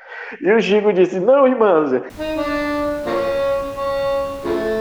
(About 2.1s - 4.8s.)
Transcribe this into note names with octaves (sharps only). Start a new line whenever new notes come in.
D#4
D4
F3 A#3 C#4
C#4
C#3 F3 A3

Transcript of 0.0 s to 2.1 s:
e o Chico disse: Não, irmãs,